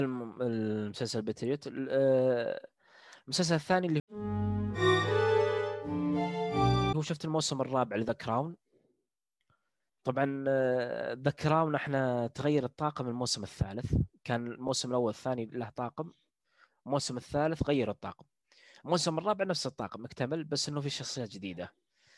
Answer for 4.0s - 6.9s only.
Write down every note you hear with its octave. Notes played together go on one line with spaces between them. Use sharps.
G1 G#3
G#2 E3 F4 F#4 D6 A#6
G#4 A4 B4 D5 A5
F2 D3 D4
A4 F5
B1 D4 G4 D6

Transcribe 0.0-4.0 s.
الم- المسلسل باتريوت آه، المسلسل الثاني اللي